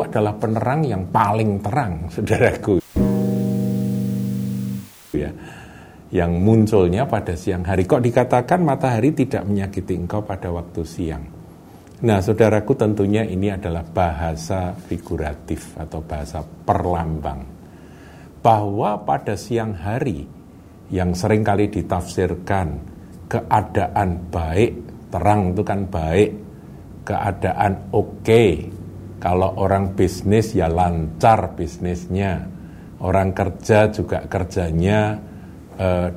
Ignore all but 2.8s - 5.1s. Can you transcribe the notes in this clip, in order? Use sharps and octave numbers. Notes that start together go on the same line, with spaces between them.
G2 B2 D#3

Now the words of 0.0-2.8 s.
adalah penerang yang paling terang, saudaraku